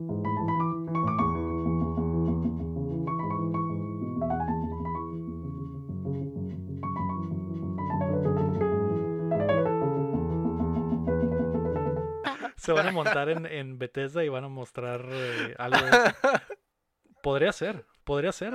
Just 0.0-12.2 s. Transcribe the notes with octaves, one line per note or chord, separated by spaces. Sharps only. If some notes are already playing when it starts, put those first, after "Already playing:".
Already playing: E3
G#2
A2 B5
E3 A5
B5
E3 D6
E3
E3
C#6
A2 D6
E2 C#6
E3
E3
E2
E2
E2
E3
E2
E2
E2
C#3
E3
E3 C#6
G#2 B5
C#6
E3
E3 C#6
G#2
E3
B2
E2
E5
E2 F#5
G#5
E2 A5
E2
B5
E2
B5
E3 C#6
E3
E2
C#3
C#3
C#3
F#2
C#3
C#3
F#2
F#2
C#3
F#2 C#6
F#2 B5
C#6
E3
F#2
E3
F#2
D3 B5
F#2 A5
C#5
D3 B4
F#2 G#4
A4
F#2
A4
F#2 G#4
G#2
E3
E3
E3
G#2 E5
D5
E3 C#5
B4
E3 A4
C#3
C#3
E2
E3
E2
E2
E2
E2
E2 B4
E2
B4
E2
E2 A4
B4
D3 A4
E2 B4
A4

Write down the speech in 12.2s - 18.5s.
Se van a montar en, en Bethesda y van a mostrar eh, algo. Podría ser, podría ser.